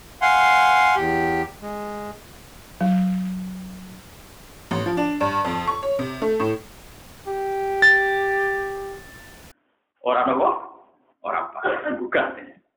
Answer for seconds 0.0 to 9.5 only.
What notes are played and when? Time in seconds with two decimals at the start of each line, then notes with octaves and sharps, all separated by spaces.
0.22 F5 F#5 G#5 C6
0.96 E2 G4
1.62 G#3
2.81 F#3
4.71 A1
4.86 F3
4.97 D4
5.21 G2
5.45 F2
5.67 C#6
5.83 C#5
5.99 C3
6.22 A3
6.40 A2
7.27 G4
7.82 A6